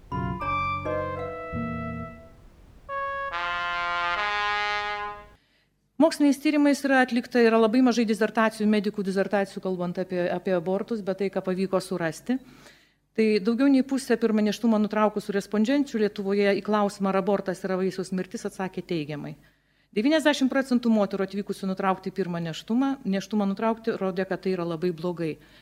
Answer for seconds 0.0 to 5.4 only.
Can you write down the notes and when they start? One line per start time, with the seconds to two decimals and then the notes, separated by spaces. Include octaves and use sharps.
0.12 B1 F#2 C#3 F4 B5
0.41 F#1 D4 C#5 A#5 D6
0.85 D#4 B4 C5 D#5
1.17 B4 E5 F5
1.53 E2 A#2 A#3
2.89 C#5
3.32 F3
4.17 G#3